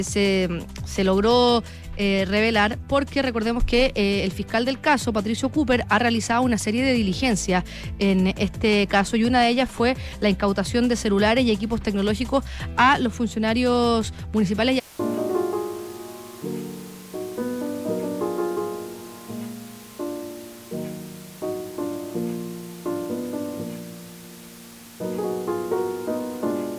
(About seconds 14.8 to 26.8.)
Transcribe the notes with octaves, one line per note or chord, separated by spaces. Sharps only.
A#2 G#3 D4 F4
D#4 F#4
F#4
F4 G#4
F4 G#4
D3 F#3 A#3
D#4 F#4
B3
D4
A#2 F#3 A#3 B3 D#4
D4
F4 G#4
F4 G#4
F4 G#4
A#2 G#3
D4 F4
D#3 F#3 A#3
D#4 F#4
D4 F4
A#2 F3 A#3
D4 F4
B3 D#4
D4
A#2 F3 A#3
B2 F#3 A#3 B3 D#4
G#4
D#4 F#4
F4 G#4
F#4 A#4
B3 D#4
B2 G#3 D4 F4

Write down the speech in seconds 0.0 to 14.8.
se, se, logró eh, revelar, porque recordemos que eh, el fiscal del caso, Patricio Cooper, ha realizado una serie de diligencias en este caso y una de ellas fue la incautación de celulares y equipos tecnológicos a los funcionarios municipales y